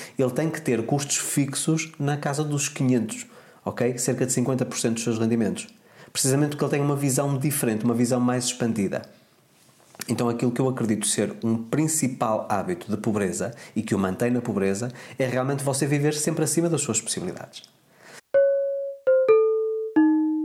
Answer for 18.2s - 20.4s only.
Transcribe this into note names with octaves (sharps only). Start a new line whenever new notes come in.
C#5
C5
A4
D#4